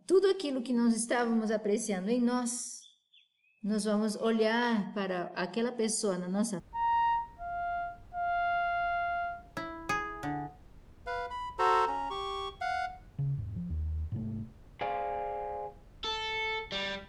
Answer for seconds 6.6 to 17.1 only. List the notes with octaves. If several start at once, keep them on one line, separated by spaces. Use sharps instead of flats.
A#5
F5
F5
E4
G#4
D3
B4 F5
B5
F#4 A4 C5 A#5
C#4 A#5
G4 C#6
F5 F#5
C#3
E1 G#2
F3
D#2
G#2 C3 A3
G#4 C5 D5 F5
A4
G3